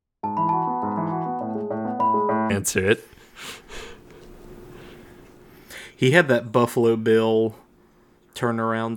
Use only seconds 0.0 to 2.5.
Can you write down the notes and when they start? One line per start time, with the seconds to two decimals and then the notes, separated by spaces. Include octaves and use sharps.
0.23 G#2 A5
0.37 E3 B5
0.49 F#4 A5
0.67 B3
0.83 G#2
0.97 E3
1.11 F#4
1.26 B3
1.41 A2
1.55 G#3
1.70 A2
1.85 B3
1.99 A2 B5
2.14 G#3
2.29 A2